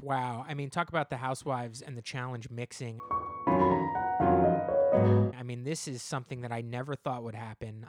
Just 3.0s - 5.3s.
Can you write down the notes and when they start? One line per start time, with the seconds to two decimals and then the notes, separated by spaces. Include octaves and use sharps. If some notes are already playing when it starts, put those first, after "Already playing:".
Already playing: C#6
3.11 C#6
3.47 F2 D#3 F#3 C#4 F4 B5
3.61 B5
3.71 A#5
3.95 F#5
4.20 F2 D#3 F#3 C#4 F4 F5
4.44 D#5
4.68 C#5
4.92 G#2 F#3 B3 D#5